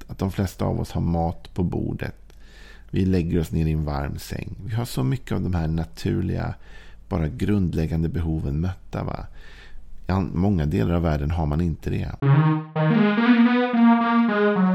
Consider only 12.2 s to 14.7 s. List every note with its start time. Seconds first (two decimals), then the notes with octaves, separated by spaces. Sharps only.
12.22 C#3
12.33 D#3
12.76 D#3
12.90 A#3
12.96 G#3
13.17 A#3
13.26 B3
13.33 A#3
13.45 B3
13.73 A#3
14.00 A#3
14.28 G#3
14.56 F#3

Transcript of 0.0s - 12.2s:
Att de flesta av oss har mat på bordet. Vi lägger oss ner i en varm säng. Vi har så mycket av de här naturliga, bara grundläggande behoven mötta. Va? I många delar av världen har man inte det.